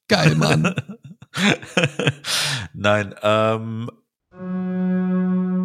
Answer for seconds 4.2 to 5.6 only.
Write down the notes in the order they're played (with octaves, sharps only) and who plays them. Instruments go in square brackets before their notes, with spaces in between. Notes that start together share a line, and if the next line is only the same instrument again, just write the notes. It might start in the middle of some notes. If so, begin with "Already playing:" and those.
[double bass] F#3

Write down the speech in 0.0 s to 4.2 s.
Geil, Mann. Nein, ähm,